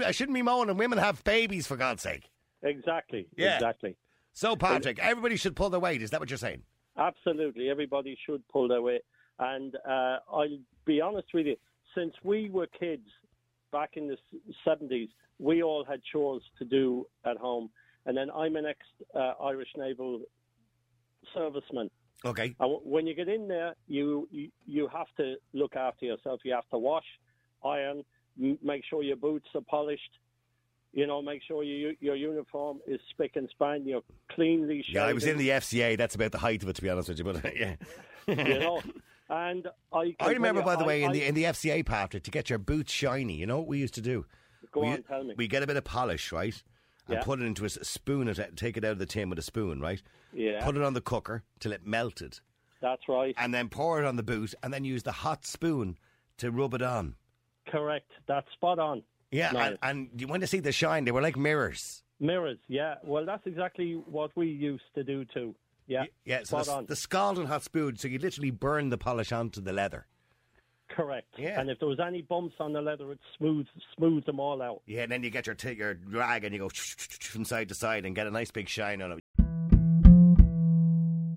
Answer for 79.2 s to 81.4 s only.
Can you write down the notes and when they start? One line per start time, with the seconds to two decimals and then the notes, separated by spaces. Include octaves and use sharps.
79.39 E3
79.72 E3
80.05 F3
80.39 E3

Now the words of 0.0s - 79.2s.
be? I shouldn't be moaning. Women have babies for God's sake. Exactly. Yeah. Exactly. So, Patrick, everybody should pull their weight. Is that what you're saying? Absolutely. Everybody should pull their weight. And uh, I'll be honest with you, since we were kids back in the 70s, we all had chores to do at home. And then I'm an ex uh, Irish naval serviceman. Okay. And when you get in there, you, you you have to look after yourself. You have to wash, iron, m- make sure your boots are polished. You know, make sure your your uniform is spick and span. You're cleanly shaven. Yeah, I was in the FCA. That's about the height of it, to be honest with you. But yeah, you know. And I, I remember, by the way, in I- the in the FCA, Patrick, to get your boots shiny. You know what we used to do? Go we, on, tell me. We get a bit of polish, right? And Yeah. put it into a spoon, it, take it out of the tin with a spoon, right? Yeah. Put it on the cooker till it melted, That's right. and then pour it on the boot, and then use the hot spoon to rub it on. Correct. That's spot on. Yeah, and, and you want to see the shine? They were like mirrors. Mirrors. Yeah. Well, that's exactly what we used to do too. Yeah. Yeah, so spot the, on. the scalding hot spoon, so you literally burn the polish onto the leather. Correct. Yeah. And if there was any bumps on the leather, it smooths smooths them all out. Yeah, and then you get your t- your rag and you go from side to side and get a nice big shine on it.